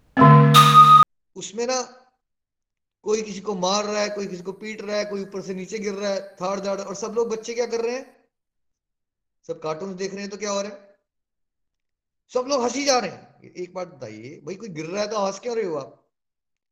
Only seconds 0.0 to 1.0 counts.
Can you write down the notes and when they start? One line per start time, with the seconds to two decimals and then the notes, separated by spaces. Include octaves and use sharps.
0.17 D3 A3 C4
0.55 D#6